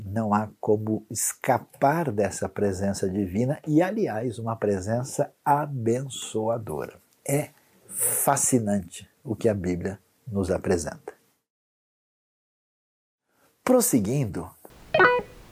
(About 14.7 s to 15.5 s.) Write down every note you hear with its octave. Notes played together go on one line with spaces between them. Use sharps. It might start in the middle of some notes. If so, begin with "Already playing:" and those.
D#5
F#4
B4